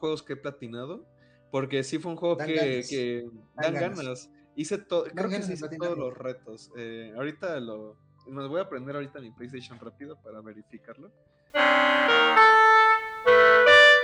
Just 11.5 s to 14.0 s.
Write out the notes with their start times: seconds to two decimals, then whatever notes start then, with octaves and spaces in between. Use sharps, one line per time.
11.55 C3 C#4 D4
12.08 D#2 F#3 A#4
12.36 A4
13.26 A3 B4
13.66 D5